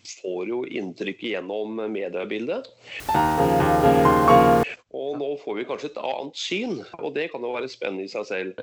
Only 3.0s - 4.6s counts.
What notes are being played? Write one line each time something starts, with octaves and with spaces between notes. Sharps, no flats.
A5
D#2 A#5
C#3 F3 A#3
D#2
C#3 F3 A#3
D#2 C6
C#3 F3 A#3 C#6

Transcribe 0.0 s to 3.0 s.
får jo inntrykk gjennom mediebildet,